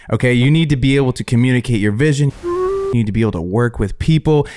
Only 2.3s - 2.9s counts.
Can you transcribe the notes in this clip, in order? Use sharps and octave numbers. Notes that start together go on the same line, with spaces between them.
F4
F#4
G4